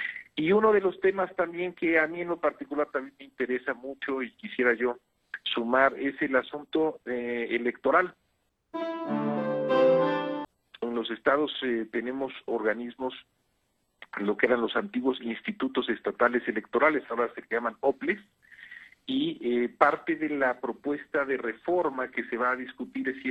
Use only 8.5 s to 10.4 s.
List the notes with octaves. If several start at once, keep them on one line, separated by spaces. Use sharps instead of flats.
E4
D3 A3 D4
G4 C5
E3 C4 G4 C5
D4